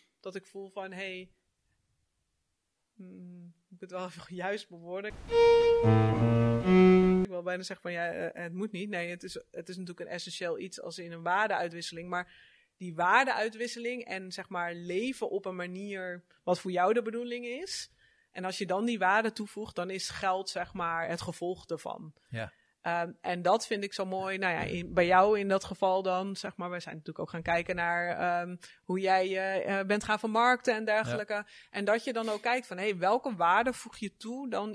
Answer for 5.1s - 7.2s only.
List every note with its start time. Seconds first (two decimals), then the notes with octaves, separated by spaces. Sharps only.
5.30 A#4
5.84 A2
6.16 A#2
6.64 F#3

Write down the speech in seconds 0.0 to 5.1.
dat ik voel van. Hey, hmm, ik het wel even juist bewoorden.